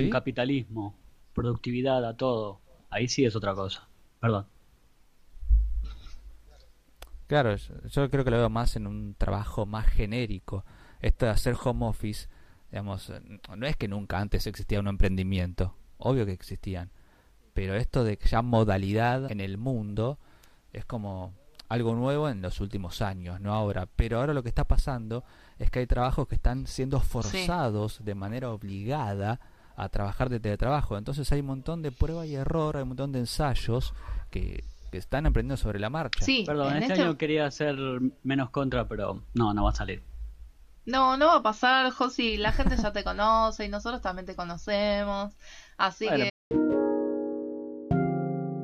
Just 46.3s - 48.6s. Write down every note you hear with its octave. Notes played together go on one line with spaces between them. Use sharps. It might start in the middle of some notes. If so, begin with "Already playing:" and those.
B3 D#4 F4 A#4
G#4 C#5
D3 F3 C4 G4 F5